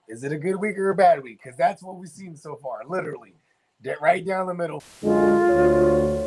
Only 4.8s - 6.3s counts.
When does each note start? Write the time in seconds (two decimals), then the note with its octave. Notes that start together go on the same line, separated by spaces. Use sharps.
5.03 F#2 D3 G#3 F4
5.50 D2 C#5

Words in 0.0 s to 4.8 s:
Is it a good week or a bad week? Because that's what we've seen so far. Literally, De- right down the middle.